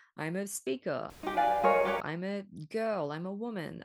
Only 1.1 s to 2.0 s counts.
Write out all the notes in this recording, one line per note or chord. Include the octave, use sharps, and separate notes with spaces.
D#4 G4
B4 D5 F5 G#5
G#4 A#4 C#5 D#5
G4 B4 C#5 A#5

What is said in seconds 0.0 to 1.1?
I'm a speaker.